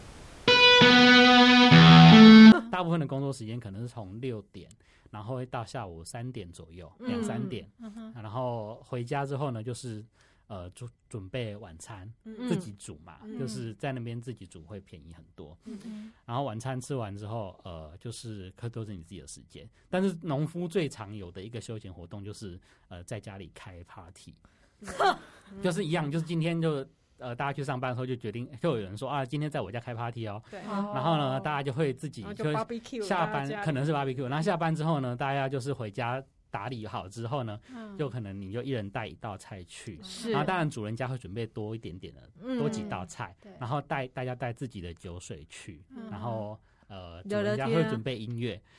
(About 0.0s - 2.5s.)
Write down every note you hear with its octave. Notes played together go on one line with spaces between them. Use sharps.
B4
B3
E2
A3